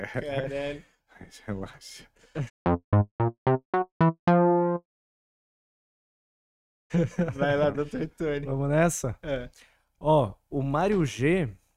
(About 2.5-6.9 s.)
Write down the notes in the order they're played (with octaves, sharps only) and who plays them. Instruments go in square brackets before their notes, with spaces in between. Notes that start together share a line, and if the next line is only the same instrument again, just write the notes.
[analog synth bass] F2
G#2
A#2
C3
F#3
E3
F3